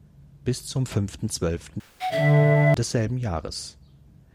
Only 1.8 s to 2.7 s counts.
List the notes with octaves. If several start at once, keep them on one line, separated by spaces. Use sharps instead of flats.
F#5
D3 E5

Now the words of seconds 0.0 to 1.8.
Bis zum 5.12.